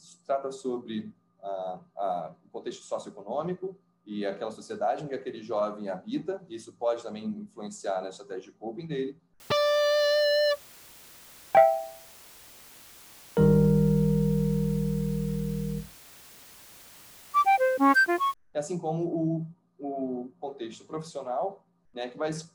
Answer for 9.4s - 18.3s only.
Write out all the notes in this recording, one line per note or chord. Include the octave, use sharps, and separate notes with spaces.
D5
E5 G5
G#1 D#3 G3 A#4
D6
G5
C5
C#4
G6
F4
C#6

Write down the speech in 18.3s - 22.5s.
assim como o o contexto profissional, né, que vai,